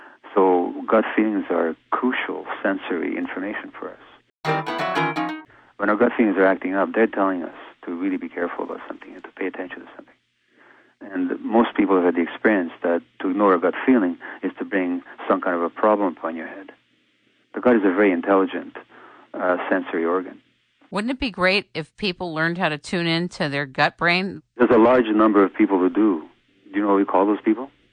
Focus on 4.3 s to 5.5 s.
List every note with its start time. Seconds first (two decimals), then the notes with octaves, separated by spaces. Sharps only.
4.45 D#3 E3 G3 C4 A#4 D5
4.66 A2 B3 E4
4.78 F2 F#3 F#4 D5 E5
4.95 D#3 E3 C#4 F4 A#4 A#5
5.16 F3 C#4 D#4
5.29 D#4